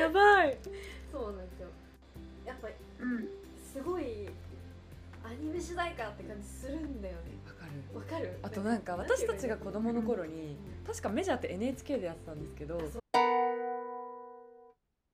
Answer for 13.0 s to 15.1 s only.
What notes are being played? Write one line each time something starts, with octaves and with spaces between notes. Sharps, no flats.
B3 A#4 F#5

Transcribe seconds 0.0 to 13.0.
やばい。そうなんですよ。やっぱうん。すごいアニメ主題歌って感じするんだよね。わかる。わかる？あとなんか私たちが子供の頃にうん確かメジャーって NHK でやってたんですけど